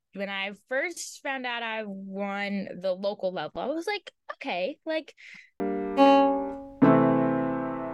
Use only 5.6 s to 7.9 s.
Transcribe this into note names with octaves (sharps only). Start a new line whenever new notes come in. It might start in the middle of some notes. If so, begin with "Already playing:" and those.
Already playing: G3 A#3 D4
C#4
C3 E3 A3 C4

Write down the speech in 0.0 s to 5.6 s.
when I first found out I won the local level, I was like, okay, like